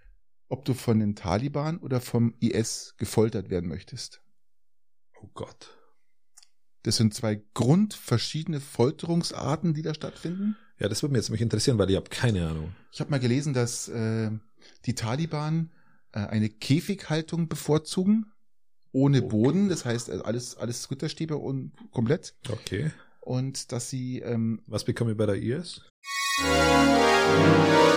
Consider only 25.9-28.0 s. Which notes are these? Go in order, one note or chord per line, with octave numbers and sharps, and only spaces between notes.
C#6 A#6 B6 C#7 D#7
D#2 C#4 B4 F5 F6
G4 A#4 C#5 D#5 F5 G#5
G2 D#3 E3 A#3 C#4
D#4 A#4 B4 C#5 D5